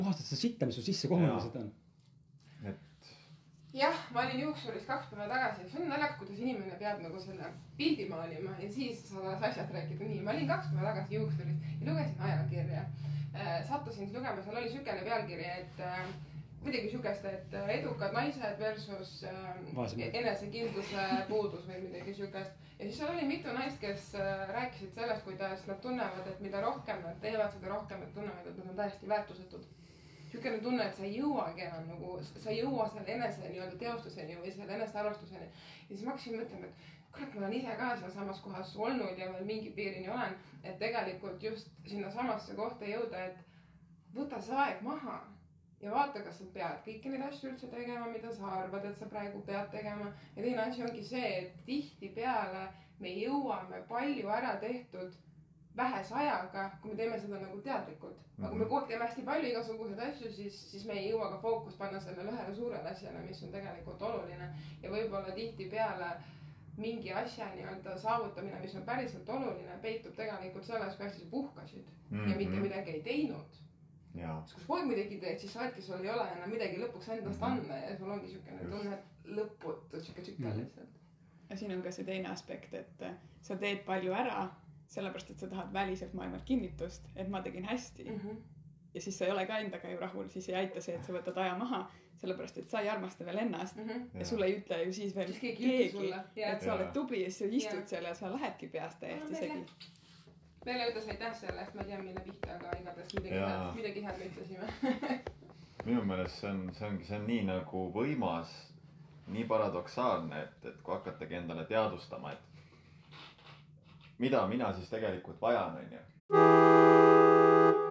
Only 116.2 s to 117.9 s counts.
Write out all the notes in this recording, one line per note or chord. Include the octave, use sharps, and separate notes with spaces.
E3 G4 G#4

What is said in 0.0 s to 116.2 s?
puhastad seda sitta, mis sul sisse seda on. et jah, ma olin juuksuris kaks päeva tagasi, see on naljakas, kuidas inimene peab nagu selle pildi maalima ja siis saad asjast rääkida. nii, ma olin kaks päeva tagasi juuksuris ja lugesin ajakirja. sattusin siis lugema, seal oli siukene pealkiri, et äh, midagi siukest, et äh, edukad naised versus äh, enesekindluse puudus või midagi siukest. ja siis seal oli mitu naist, kes äh, rääkisid sellest, kuidas nad tunnevad, et mida rohkem nad teevad, seda rohkem nad tunnevad, et nad on täiesti väärtusetud niisugune tunne, et sa ei jõuagi enam nagu, sa ei jõua selle enese nii-öelda teostuseni või selle enesearmastuseni. ja siis ma hakkasin mõtlema, et kurat, ma olen ise ka sealsamas kohas olnud ja veel mingi piirini olen, et tegelikult just sinnasamasse kohta jõuda, et võta see aeg maha ja vaata, kas sa pead kõiki neid asju üldse tegema, mida sa arvad, et sa praegu pead tegema. ja teine asi ongi see, et tihtipeale me jõuame palju ära tehtud vähese ajaga, kui me teeme seda nagu teadlikult. aga kui me kogu aeg teeme hästi palju igasuguseid asju, siis, siis me ei jõua ka fookust panna sellele ühele suurele asjale, mis on tegelikult oluline. ja võib-olla tihtipeale mingi asja nii-öelda saavutamine, mis on päriselt oluline, peitub tegelikult selles, kui hästi sa puhkasid mm -hmm. ja mitte Mhm. midagi ei teinud. ja, sest kui sa kogu aeg midagi teed, siis sa oledki, sul ei ole enam midagi lõpuks endast anda ja sul ongi siukene Just. tunne, et lõputu siuke tsükkel Mhm. lihtsalt. ja siin on ka see teine aspekt, et sa teed palju ära, sellepärast et sa tahad väliselt maailmalt kinnitust, et ma tegin hästi mm. Mhm. ja siis sa ei ole ka endaga ju rahul, siis ei aita see, et sa võtad aja maha, sellepärast et sa ei armasta veel ennast. ja sulle ei ütle ju siis veel Siis keegi keegi et sa oled tubli ja siis sa istud Jah. seal ja sa lähedki peast täiesti No, segi meile ütles aitäh selle eest, ma ei tea, mille pihta, aga igatahes midagi head, midagi head me ütlesime. minu meelest see on, see ongi, see on nii nagu võimas, nii paradoksaalne, et, et kui hakatagi endale teadvustama, et mida mina siis tegelikult vajan, onju.